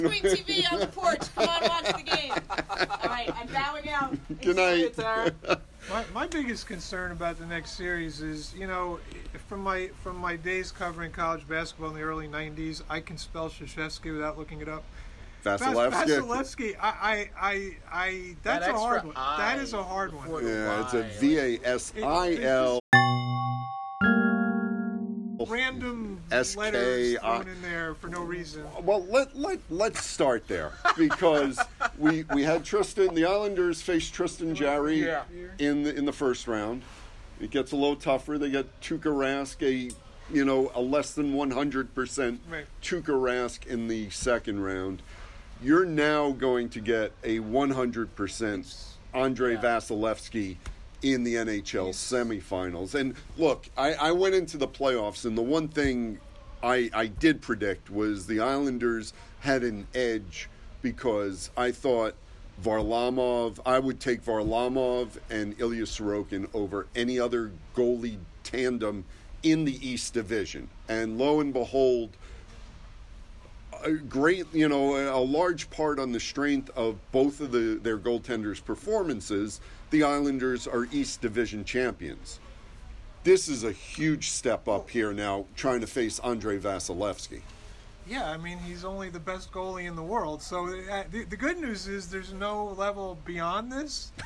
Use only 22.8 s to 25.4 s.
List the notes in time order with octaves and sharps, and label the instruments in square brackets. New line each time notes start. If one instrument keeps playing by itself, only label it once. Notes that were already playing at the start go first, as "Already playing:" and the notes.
[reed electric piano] B2 [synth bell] G5 C#6 [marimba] A6
[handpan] G3 A3 A#3 [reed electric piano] F6 G#6